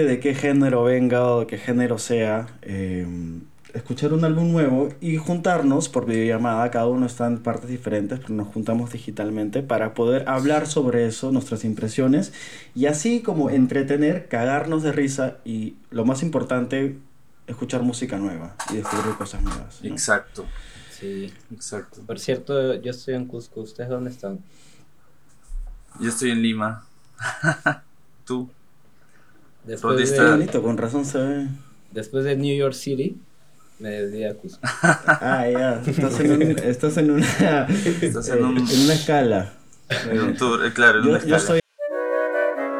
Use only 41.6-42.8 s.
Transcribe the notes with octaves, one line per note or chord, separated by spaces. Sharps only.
D5
D#4 F#4 B4 C#5
C#5 D#5
D5 E5
C#4 E4 G#4 C#5 D#5 F5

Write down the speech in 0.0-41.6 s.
de qué género venga o de qué género sea, eh, escuchar un álbum nuevo y juntarnos por videollamada, cada uno está en partes diferentes, pero nos juntamos digitalmente para poder hablar sobre eso, nuestras impresiones, y así como entretener, cagarnos de risa y lo más importante, escuchar música nueva y descubrir cosas nuevas. ¿no? Exacto, Sí. exacto. Por cierto, yo estoy en Cusco. ¿Ustedes dónde están? Yo estoy en Lima. Tú. Después de, bonito, con razón se ve. después de New York City, me desvié a Cusco. Ah, ya, estás en, un- estás en una, Estás en un- en una escala. En un tour, eh, claro, en Yo, una yo escala. estoy